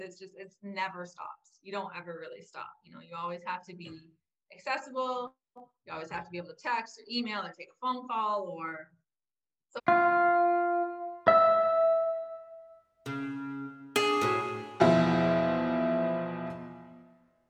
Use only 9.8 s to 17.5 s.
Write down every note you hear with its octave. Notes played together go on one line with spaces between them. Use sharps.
F4
E5
C#3
D4 G#4
A2 F#4 C#5
E2 B2 F3 E4